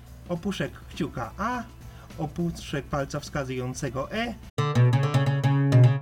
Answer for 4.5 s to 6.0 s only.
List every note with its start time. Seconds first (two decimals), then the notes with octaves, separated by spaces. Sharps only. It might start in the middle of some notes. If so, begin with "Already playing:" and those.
4.58 D3
4.75 B2
4.93 C#3
5.03 D3
5.14 C#3
5.26 C#3
5.44 C#3
5.72 B2
5.84 C#3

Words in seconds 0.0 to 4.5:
opuszek kciuka A, opuszek palca wskazującego E,